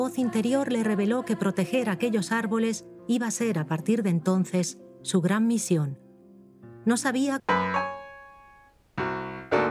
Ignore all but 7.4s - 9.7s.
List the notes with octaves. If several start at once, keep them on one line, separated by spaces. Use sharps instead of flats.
F#2 B4
C#5 G#5
C2 F#4
D2 G#2 A#3 D4 F#4 A4